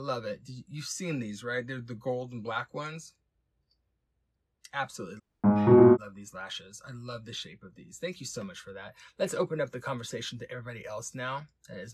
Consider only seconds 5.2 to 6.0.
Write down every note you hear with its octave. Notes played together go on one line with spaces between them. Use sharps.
G#2
B2
A#2